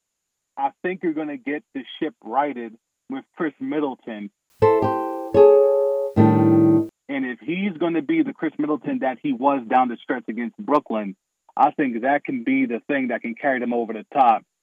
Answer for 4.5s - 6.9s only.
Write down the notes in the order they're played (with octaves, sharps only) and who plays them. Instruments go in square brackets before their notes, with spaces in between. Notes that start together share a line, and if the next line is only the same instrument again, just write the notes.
[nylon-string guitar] E4 A4 C5
G4 C5
G#4 A4 C#5
A2 D#3 G3 D4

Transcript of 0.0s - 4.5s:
I think you're going to get the ship righted with Khris Middleton.